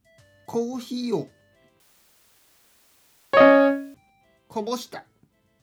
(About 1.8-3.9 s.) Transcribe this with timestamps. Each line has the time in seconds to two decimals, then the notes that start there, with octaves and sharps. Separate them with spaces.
3.33 C#5
3.37 D#5
3.40 C#4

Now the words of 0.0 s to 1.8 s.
コーヒーを